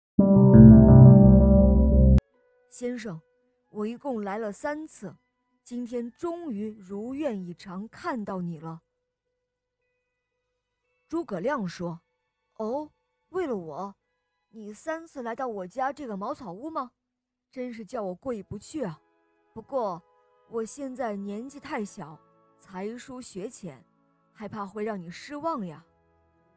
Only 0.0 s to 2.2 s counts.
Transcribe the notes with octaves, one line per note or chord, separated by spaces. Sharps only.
G3
C3
C2 A2
C3
G2 G3
G3
C2
G3
C2
C2
C2